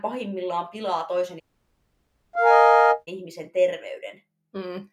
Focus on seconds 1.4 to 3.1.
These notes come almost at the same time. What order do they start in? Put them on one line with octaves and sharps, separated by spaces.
F5 A#4 G#5 D#5